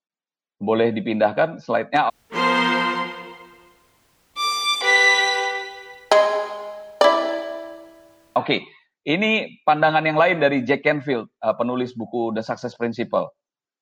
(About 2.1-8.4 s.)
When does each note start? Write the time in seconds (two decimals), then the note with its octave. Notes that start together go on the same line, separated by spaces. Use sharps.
2.34 F3 B3 A#4 C5 C6
4.37 D6
4.82 G4 B4 B6
6.12 G#3
7.01 E4 D5